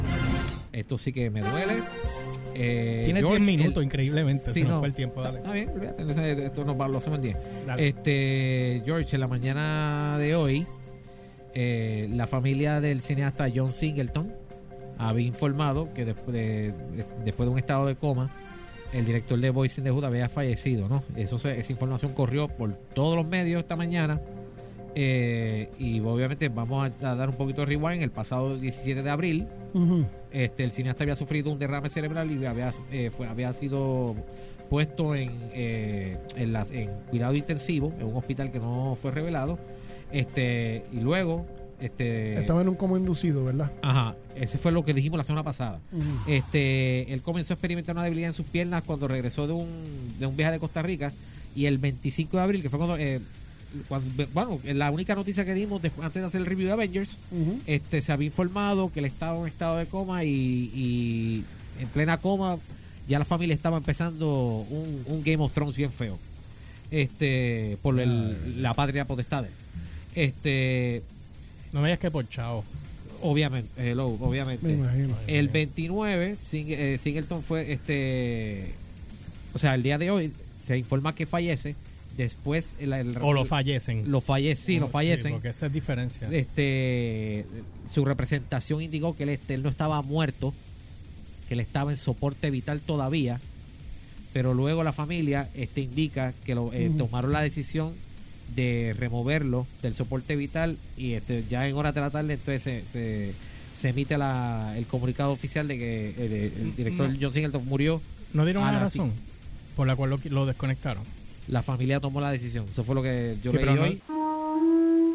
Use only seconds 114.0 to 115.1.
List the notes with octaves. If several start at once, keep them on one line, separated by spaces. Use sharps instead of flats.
D#4
E4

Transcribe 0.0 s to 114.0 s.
Esto sí que me duele. Eh, Tienes George, 10 minutos, el- increíblemente. Sí, se nos no. fue el tiempo, dale. Está bien, olvídate, esto nos va- lo hacemos en 10. Dale. Este, George, en la mañana de hoy, eh, la familia del cineasta John Singleton había informado que después de, de- después de un estado de coma, el director de Voice in the Hood había fallecido, ¿no? Eso se- esa información corrió por todos los medios esta mañana. eh, y obviamente vamos a, a dar un poquito de rewind. El pasado 17 de abril, este, el cineasta había sufrido un derrame cerebral y había, eh, fue- había sido puesto en, eh, en, las, en cuidado intensivo en un hospital que no fue revelado. Este, y luego, este, Estaba en un como inducido, ¿verdad? ajá, ese fue lo que dijimos la semana pasada. Este, él comenzó a experimentar una debilidad en sus piernas cuando regresó de un, de un viaje de Costa Rica y el 25 de abril, que fue cuando, eh, cuando- bueno, la única noticia que dimos después, antes de hacer el review de Avengers, este, se había informado que él estaba en estado de coma y, y en plena coma ya la familia estaba empezando un, un Game of Thrones bien feo. Este, por el- la patria potestad. Este, No me digas que por chao. obviamente, hello, obviamente. Me imagino. El 29, Sing- eh, Singleton fue, este, o sea, el día de hoy se informa que fallece. Después, el, el- O lo fallecen. Lo fallece, sí, lo Sí, fallecen. porque esa es diferencia. este, su representación indicó que él, este, él no estaba muerto, que él estaba en soporte vital todavía, pero luego la familia este, indica que lo, eh, tomaron la decisión de removerlo del soporte vital y este, ya en horas de la tarde entonces se, se, se emite la, el comunicado oficial de que eh, el director No. John Singleton murió. ¿No dieron una razón por la cual lo, lo desconectaron? La familia tomó la decisión. Eso fue lo que yo Sí, leí pero, no, hoy.